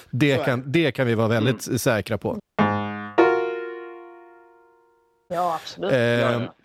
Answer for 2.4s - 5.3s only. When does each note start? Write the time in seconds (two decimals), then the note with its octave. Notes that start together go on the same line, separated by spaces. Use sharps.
2.59 G#2
3.18 F4 F#4 A#4